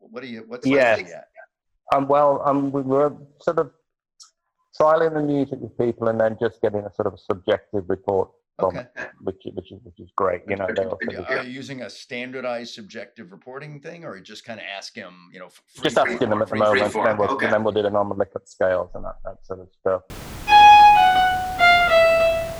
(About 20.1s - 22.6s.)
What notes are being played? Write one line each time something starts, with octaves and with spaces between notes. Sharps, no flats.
G#5
F#5
F5
E5